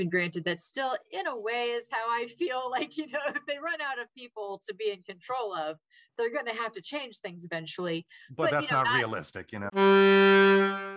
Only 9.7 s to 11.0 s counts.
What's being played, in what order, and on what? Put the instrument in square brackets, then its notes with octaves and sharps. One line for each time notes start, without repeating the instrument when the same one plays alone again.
[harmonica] G3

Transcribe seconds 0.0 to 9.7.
And granted, that still, in a way, is how I feel like, you know, if they run out of people to be in control of, they're going to have to change things eventually. But, but that's you know, not, not, realistic, you know.